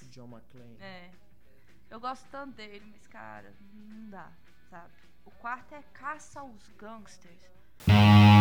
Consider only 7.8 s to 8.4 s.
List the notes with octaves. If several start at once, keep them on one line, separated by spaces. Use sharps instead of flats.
G#2